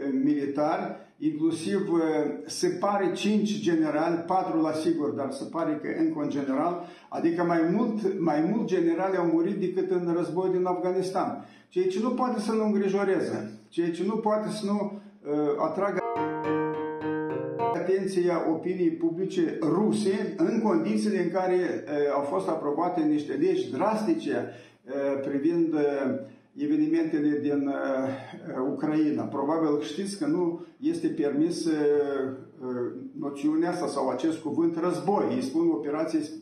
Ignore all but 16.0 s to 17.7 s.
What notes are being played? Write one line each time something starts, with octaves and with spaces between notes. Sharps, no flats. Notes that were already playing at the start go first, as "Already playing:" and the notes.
Already playing: A#3 F4 G#4
D#3 A#4
D#3 D5
D#3
D#3
C3
A#3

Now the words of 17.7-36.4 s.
atenția opiniei publice ruse în condițiile în care uh, au fost aprobate niște legi drastice uh, privind uh, evenimentele din uh, Ucraina. Probabil știți că nu este permis uh, uh, noțiunea asta sau acest cuvânt război. Îi spun operație